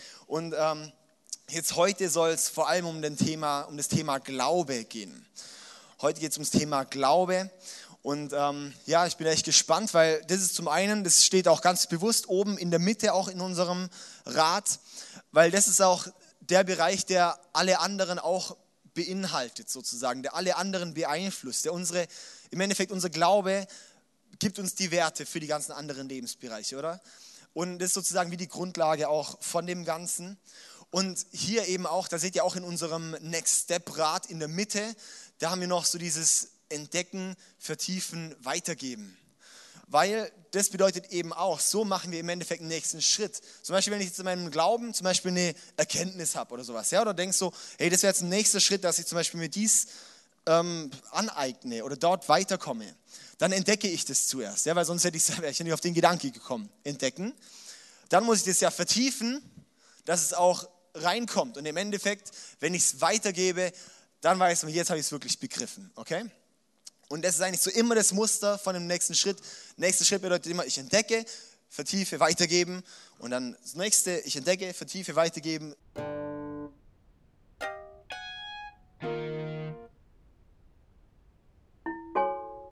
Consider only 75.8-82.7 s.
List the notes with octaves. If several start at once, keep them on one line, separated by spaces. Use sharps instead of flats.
G2 D3
G4 D#5 F5
F#5 G#5
D#3 A#3 F4
E4
F#4 A4 C5 C#5 G#5 C6